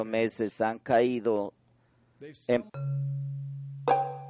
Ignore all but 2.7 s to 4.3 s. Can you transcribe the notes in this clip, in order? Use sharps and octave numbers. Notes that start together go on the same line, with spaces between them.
C#3
B4 C#5 G5